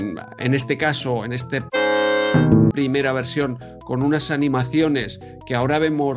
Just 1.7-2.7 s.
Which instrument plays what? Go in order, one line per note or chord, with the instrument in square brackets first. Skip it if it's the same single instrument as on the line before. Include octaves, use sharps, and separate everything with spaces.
[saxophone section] G#2 C#4 C5
[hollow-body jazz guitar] D#2 B2 D#3
[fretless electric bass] A2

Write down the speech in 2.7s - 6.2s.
primera versión, con unas animaciones que ahora vemos